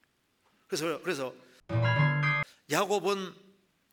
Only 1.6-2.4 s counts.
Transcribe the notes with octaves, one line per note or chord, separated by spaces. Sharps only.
E2 A#2
B5 C6 F6 G#6
D3 B3 C6 G#6
D6 D#6 G6 G#6 B6 C7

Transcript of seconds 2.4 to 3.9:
야곱은